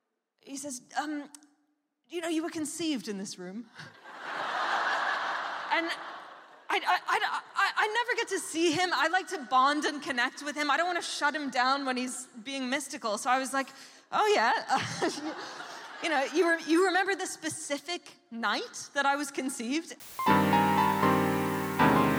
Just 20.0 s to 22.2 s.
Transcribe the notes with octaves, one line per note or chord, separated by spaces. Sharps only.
C6
G2 D#3 G3 C4 A5 B5
G#5 A#5
A#5
A5 B5
G2 D#3 G3 C4 A#5 C6
E2 C3 D#3 G#3 C#4 A5 B5
C6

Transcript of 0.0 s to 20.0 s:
he says, um, you know, you were conceived in this room. and I, I, I, I, never get to see him. I like to bond and connect with him. I don't want to shut him down when he's being mystical. So I was like, oh, yeah. you know, you, re- you remember the specific night that I was conceived?